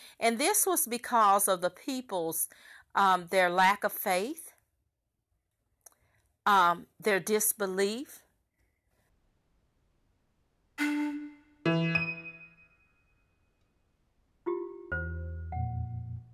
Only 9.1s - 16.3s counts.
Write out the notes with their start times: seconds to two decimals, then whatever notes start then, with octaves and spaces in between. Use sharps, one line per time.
10.79 D4
11.66 E3
11.95 D#7
14.46 E4 F4 G4
14.92 E2 C5
15.52 F2 A#2 F#5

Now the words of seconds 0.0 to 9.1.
And this was because of the people's um, their lack of faith, um, their disbelief,